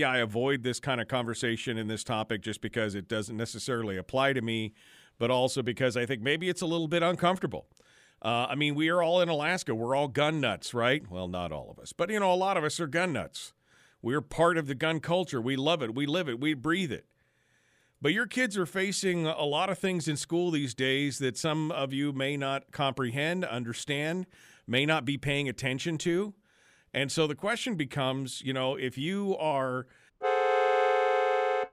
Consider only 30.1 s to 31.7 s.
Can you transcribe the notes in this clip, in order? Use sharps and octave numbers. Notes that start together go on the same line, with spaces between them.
G#4 A4 C5 F#5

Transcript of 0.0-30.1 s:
I avoid this kind of conversation in this topic just because it doesn't necessarily apply to me, but also because I think maybe it's a little bit uncomfortable. Uh, I mean, we are all in Alaska. We're all gun nuts, right? Well, not all of us, but you know, a lot of us are gun nuts. We're part of the gun culture. We love it. We live it. We breathe it. But your kids are facing a lot of things in school these days that some of you may not comprehend, understand, may not be paying attention to. And so the question becomes, you know, if you are,